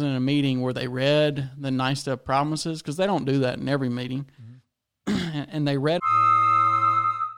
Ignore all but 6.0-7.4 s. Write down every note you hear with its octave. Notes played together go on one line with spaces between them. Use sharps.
A2 C6 D#6 E6